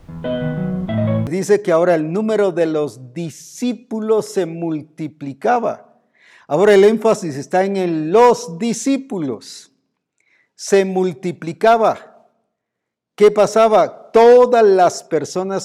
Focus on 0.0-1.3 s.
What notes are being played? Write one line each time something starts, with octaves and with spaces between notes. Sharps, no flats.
E2
B3 B4 D#5
D#3
F#3
E2
A2 E5
D#5
E3 C#5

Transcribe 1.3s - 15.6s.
dice que ahora el número de los discípulos se multiplicaba. Ahora el énfasis está en los discípulos. Se multiplicaba. ¿Qué pasaba? Todas las personas